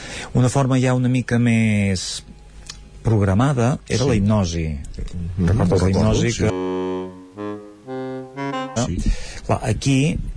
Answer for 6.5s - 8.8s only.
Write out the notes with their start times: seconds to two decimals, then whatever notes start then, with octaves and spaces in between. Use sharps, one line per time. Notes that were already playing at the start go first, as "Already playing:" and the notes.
Already playing: F#2
7.35 G#2
7.86 C3
8.37 C#3
8.53 C4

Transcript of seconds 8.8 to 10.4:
Sí. Clar, aquí